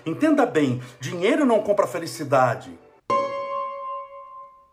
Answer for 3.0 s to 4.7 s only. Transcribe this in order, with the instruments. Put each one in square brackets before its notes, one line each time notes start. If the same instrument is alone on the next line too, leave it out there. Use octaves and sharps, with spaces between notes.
[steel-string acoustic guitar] C#5 [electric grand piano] C6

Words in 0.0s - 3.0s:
Entenda bem: dinheiro não compra felicidade,